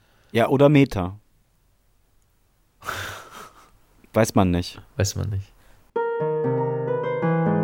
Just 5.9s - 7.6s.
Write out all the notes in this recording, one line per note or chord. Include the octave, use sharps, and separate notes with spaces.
A#4
D#3
C3
A#5
B4
C5
E3
G#2